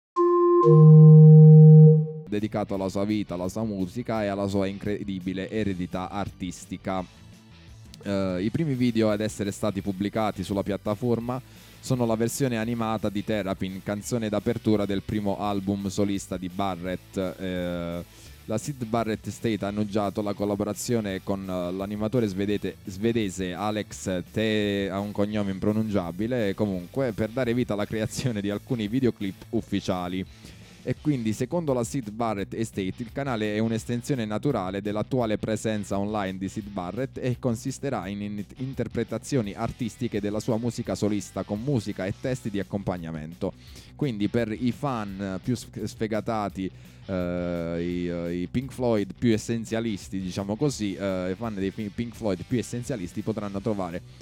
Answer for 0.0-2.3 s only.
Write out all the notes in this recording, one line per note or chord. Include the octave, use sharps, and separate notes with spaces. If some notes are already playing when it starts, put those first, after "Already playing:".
F4
D#3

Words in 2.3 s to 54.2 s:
dedicato alla sua vita, alla sua musica e alla sua incredibile eredità artistica. Uh, I primi video ad essere stati pubblicati sulla piattaforma sono la versione animata di Terrapin, canzone d'apertura del primo album solista di Barrett. Eh, la Sid Barrett State ha annunciato la collaborazione con uh, l'animatore svedete, svedese Alex Te, ha un cognome impronunciabile, comunque per dare vita alla creazione di alcuni videoclip ufficiali e quindi secondo la Sid Barrett Estate il canale è un'estensione naturale dell'attuale presenza online di Sid Barrett e consisterà in, in interpretazioni artistiche della sua musica solista con musica e testi di accompagnamento. Quindi per i fan più sfegatati Uh, i, uh, i, Pink Floyd più essenzialisti, diciamo così, uh, i fan dei Pink Floyd più essenzialisti potranno trovare